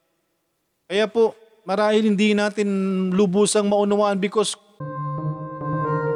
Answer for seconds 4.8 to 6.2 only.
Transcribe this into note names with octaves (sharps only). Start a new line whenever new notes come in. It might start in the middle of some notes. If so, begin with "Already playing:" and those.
Already playing: D3 C5
D#3
D3 C5
D#3
D3 A#4